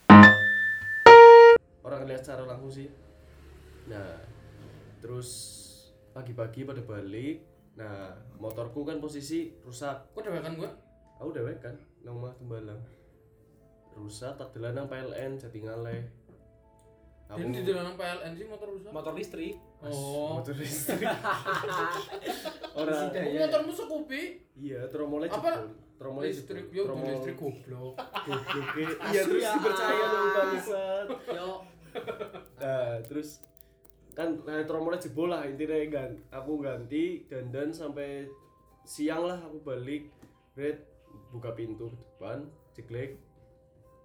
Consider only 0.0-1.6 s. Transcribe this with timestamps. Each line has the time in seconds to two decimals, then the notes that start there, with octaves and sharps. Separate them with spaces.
0.10 G#2
0.23 A6
1.06 A#4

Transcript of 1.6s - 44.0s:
orang lihat secara langsung sih. Nah terus pagi-pagi pada balik nah motorku kan posisi rusak Kok dewekan gua? aku kan nang omah tembalang rusak tak delan nang PLN jadi ngaleh aku Ini di dalam PLN sih motor rusak. motor listrik Oh. motor listrik orang Oh, motormu sekupi? iya tromolnya Apa? jebol tromolnya Listrik, yo Tromol- listrik goblok. Oke, iya terus dipercaya dong bangsat. yo Nah, terus kan tromolnya jebol lah intinya kan aku ganti dandan sampai siang lah aku balik. Red buka pintu ke depan ceklek